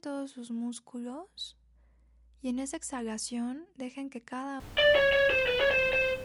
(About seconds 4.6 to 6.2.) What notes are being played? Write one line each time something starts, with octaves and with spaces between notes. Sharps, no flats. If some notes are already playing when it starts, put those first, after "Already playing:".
D5
C#5
C#5
C5
B4
C#5
C5
C5